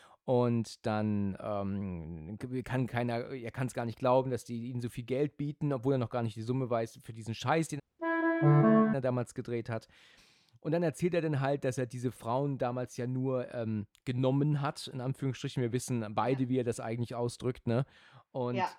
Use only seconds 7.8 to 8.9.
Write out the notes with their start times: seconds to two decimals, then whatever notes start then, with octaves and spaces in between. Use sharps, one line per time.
8.02 E4
8.22 E4
8.43 D3
8.63 A3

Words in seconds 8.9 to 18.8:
er damals gedreht hat. Und dann erzählt er dann halt, dass er diese Frauen damals ja nur ähm, genommen hat, in Anführungsstrichen. Wir wissen beide, wie er das eigentlich ausdrückt, ne? Und Ja.